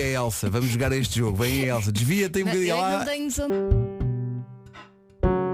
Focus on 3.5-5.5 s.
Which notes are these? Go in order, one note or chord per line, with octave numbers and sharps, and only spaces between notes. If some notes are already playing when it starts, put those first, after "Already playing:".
Already playing: G3
A#2
B2
C#3 F#3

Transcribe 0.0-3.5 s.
a Elsa, vamos jogar a este jogo, vem a Elsa, desvia-te um bocadinho eu lá. não tenho noção